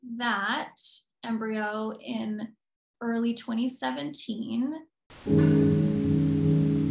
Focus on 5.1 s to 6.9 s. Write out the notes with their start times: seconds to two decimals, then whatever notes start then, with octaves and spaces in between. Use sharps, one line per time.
5.26 F#2 D#3 G#3 C#4
5.64 F#2 D#3 G#3 C#4
6.03 F#2 D#3 G#3 C#4
6.40 F#2 D#3 G#3 C#4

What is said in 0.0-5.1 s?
that embryo in early 2017.